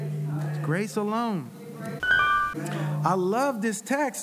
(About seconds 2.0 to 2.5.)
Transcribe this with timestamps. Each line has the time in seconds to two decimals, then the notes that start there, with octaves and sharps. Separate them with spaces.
2.03 F#6
2.11 G6
2.19 D6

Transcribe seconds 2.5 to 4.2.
I love this text.